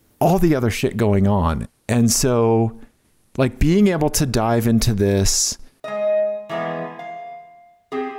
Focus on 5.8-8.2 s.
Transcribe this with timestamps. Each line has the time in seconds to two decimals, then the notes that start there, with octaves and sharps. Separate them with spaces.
5.84 G#3 D#5
6.49 E3 F3 G#3 A#3 B3
6.99 F5
7.92 C4 G4 G#4